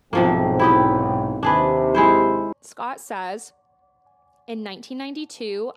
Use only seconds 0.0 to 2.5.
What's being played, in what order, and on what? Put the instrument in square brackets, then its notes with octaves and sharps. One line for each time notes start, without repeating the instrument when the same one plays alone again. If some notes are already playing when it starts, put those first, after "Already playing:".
[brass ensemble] B1 G#2 G5 [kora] C3 F3 A#3
[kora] E4 G4 D#5
[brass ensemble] D#2 C3 [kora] D4 G#4 B4
[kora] G#3 E4 C5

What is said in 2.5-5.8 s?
Scott says, in 1992,